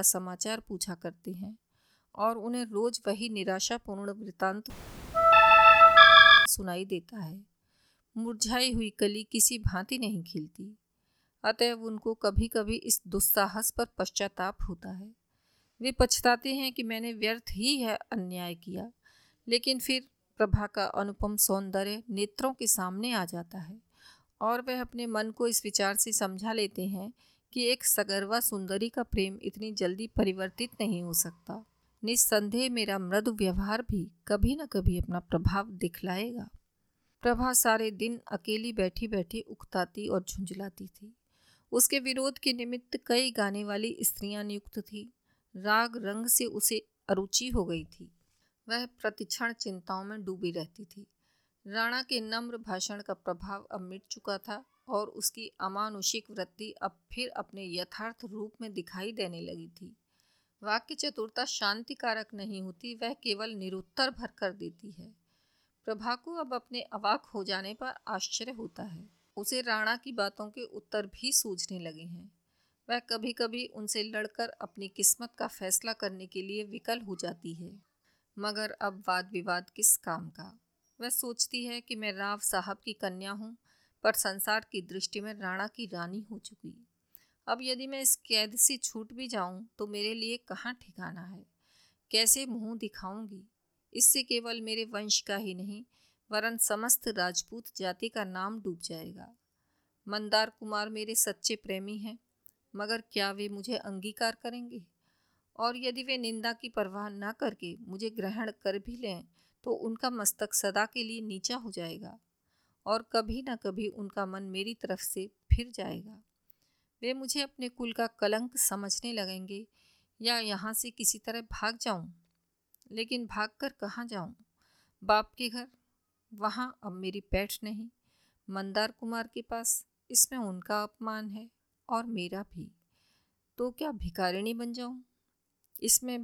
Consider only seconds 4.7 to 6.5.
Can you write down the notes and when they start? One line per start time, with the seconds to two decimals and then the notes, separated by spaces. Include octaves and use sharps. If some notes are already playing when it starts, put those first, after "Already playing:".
5.16 E5
5.33 A5
5.97 D6 G#6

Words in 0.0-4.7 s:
समाचार पूछा करते हैं और उन्हें रोज वही निराशापूर्ण वृतांत